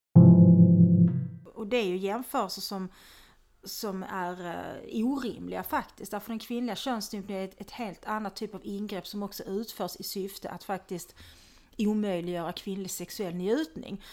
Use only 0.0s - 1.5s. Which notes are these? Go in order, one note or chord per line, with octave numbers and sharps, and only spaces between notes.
G#2 C3 E3 F3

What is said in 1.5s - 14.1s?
Och det är ju jämförelser som som är uh, orimliga faktiskt. Därför den kvinnliga könsstympningen är ett, ett helt annat typ av ingrepp som också utförs i syfte att faktiskt omöjliggöra kvinnlig sexuell njutning.